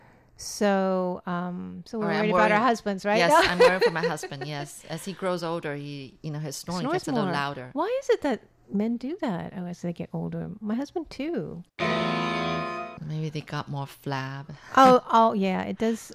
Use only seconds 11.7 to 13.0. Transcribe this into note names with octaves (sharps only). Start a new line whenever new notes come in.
E2 F#3 A3 B3 F4 D#6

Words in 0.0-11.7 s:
So, um, so we're right, worried about our husbands, right? Yes, I'm worried for my husband. Yes, as he grows older, he you know his snoring Snores gets a little more. louder. Why is it that men do that oh, as they get older? My husband too.